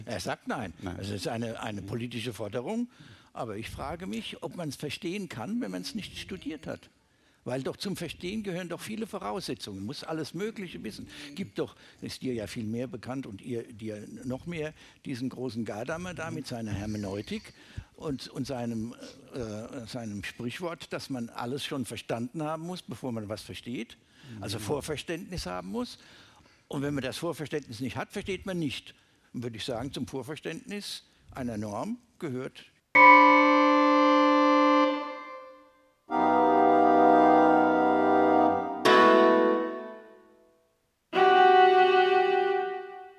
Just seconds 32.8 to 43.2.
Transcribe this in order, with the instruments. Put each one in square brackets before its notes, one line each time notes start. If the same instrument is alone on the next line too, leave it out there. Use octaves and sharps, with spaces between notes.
[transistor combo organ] D4 C5 [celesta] B5 B6 C#7
[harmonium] F#2 B3 D#4 G4 F5
[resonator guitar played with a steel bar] G#3 A3 B3 E4 F#4
[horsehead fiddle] F#4 G4